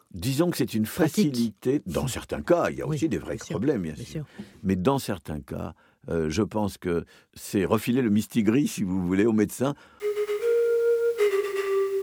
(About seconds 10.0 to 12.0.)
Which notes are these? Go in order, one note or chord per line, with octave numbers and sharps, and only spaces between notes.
G#4
G#4
G#4
A#4
G#4
G4
G4
G4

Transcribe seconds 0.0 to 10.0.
Disons que c'est une facilité, dans certains cas, il y a aussi des vrais problèmes, bien, sûr. Mais dans certains cas, euh, je pense que c'est refiler le mistigris, si vous voulez, aux médecins.